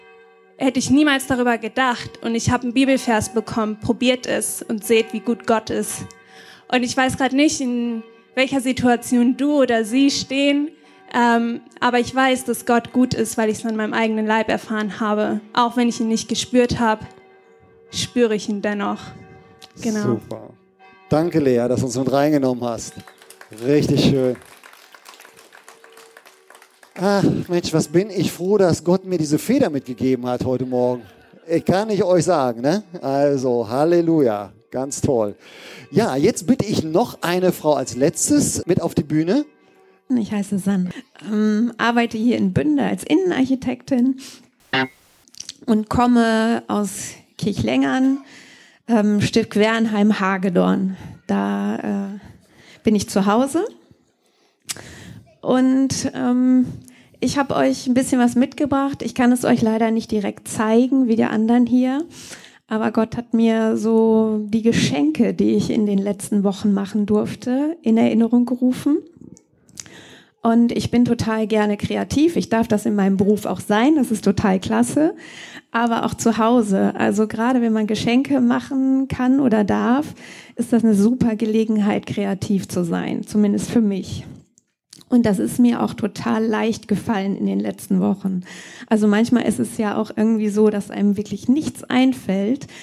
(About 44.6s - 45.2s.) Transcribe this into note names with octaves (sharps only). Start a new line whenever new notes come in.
C3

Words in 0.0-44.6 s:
hätte ich niemals darüber gedacht. Und ich habe einen Bibelvers bekommen, probiert es und seht, wie gut Gott ist. Und ich weiß gerade nicht, in welcher Situation du oder sie stehen. Ähm, aber ich weiß, dass Gott gut ist, weil ich es an meinem eigenen Leib erfahren habe. Auch wenn ich ihn nicht gespürt habe, spüre ich ihn dennoch. Genau. Super. Danke, Lea, dass du uns mit reingenommen hast. Richtig schön. Ach, Mensch, was bin ich froh, dass Gott mir diese Feder mitgegeben hat heute Morgen. Ich kann nicht euch sagen, ne? Also, Halleluja. Ganz toll. Ja, jetzt bitte ich noch eine Frau als letztes mit auf die Bühne. Ich heiße Sanne, ähm, arbeite hier in Bünde als Innenarchitektin